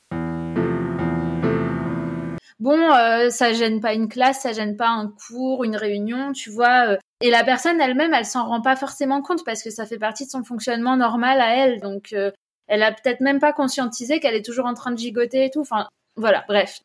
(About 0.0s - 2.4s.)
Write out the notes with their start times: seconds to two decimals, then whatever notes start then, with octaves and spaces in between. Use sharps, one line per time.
0.11 E2
0.56 C3 F3 A3
0.99 E2
1.42 C3 F3 A3
1.85 E2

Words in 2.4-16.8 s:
bon, euh, ça gêne pas une classe, ça gêne pas un cours, une réunion, tu vois. Euh. et la personne elle-même, elle s'en rend pas forcément compte parce que ça fait partie de son fonctionnement normal à elle. Donc, euh, elle a peut-être même pas conscientisé qu'elle est toujours en train de gigoter et tout. Enfin, voilà, bref.